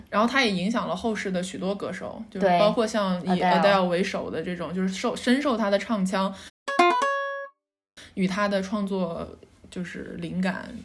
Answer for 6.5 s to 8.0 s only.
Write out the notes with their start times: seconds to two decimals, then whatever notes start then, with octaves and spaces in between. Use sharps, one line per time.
6.68 C#5
6.79 F4
6.90 B4
7.02 C#5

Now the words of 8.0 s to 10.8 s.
与他的创作就是灵感